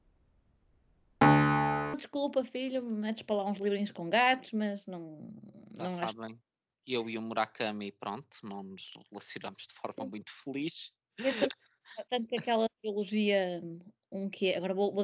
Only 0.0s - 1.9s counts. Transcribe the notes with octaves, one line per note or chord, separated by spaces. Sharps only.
D2